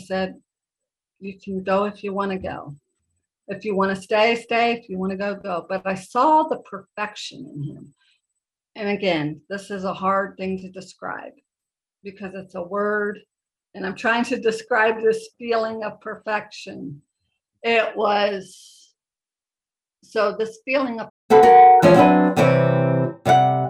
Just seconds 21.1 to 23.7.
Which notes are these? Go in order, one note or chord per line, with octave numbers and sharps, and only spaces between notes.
C4 F#4 A4 B4
F#4 A#4 F#5
E3 F3 G#3 C#4
F#3 C4 D4 E4 B4 D#5
C3 E3 G3 C4 C#4
C3 G3 F5 F#5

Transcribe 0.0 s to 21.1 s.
said, You can go if you want to go. If you want to stay, stay. If you want to go, go. But I saw the perfection in him. And again, this is a hard thing to describe because it's a word, and I'm trying to describe this feeling of perfection. It was so, this feeling of